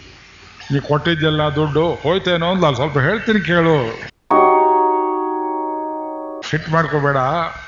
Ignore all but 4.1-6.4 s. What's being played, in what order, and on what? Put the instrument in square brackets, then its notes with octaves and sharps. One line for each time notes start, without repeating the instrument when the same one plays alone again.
[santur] D#4 F#4 G4 C#5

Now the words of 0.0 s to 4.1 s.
ನೀ ಕೊಟ್ಟಿದ್ದೆಲ್ಲ ದುಡ್ಡು ಹೋಯ್ತೇನೋ ಅಂದ್ಲ ಸ್ವಲ್ಪ ಹೇಳ್ತೀನಿ ಕೇಳು.